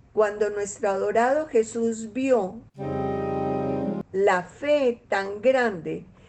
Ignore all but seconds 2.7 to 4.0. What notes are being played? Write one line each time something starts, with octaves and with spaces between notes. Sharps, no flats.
F2 C#3 G3 C4 D#4
F3 G#3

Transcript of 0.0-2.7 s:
Cuando nuestro adorado Jesús vio